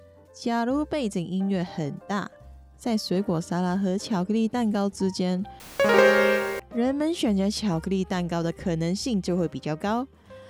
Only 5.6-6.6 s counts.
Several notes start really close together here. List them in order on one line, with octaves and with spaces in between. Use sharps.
C#5 G#3 A#4 G4 C5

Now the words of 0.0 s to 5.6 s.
假如背景音乐很大，在水果沙拉和巧克力蛋糕之间，